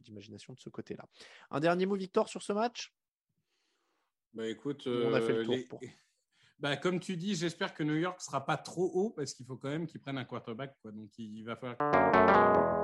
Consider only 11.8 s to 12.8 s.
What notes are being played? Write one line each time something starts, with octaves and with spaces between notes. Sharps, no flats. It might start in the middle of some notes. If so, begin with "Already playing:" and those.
Already playing: D3
F#2 A#3
F#2 A3
G3
B2 G#3
E2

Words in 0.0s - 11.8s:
d'imagination de ce côté-là. Un dernier mot, Victor, sur ce match? Bah écoute, On a fait le euh, tour les- pour- bah, comme tu dis, j'espère que New York sera pas trop haut parce qu'il faut quand même qu'ils prennent un quarterback. Quoi. Donc il va falloir